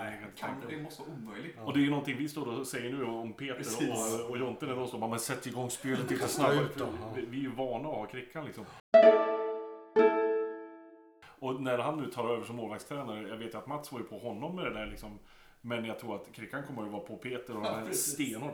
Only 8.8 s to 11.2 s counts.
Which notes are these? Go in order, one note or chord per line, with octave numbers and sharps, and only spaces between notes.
E5
E4 A4 D5
E4 A4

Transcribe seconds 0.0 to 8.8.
Nej, kan det måste vara omöjligt. Och det är ju någonting vi står och säger nu om Peter Precis. och, och Jonte när de står bara men sätt igång spelet lite snabbare. ja. Vi, vi är ju vana att ha Krickan liksom.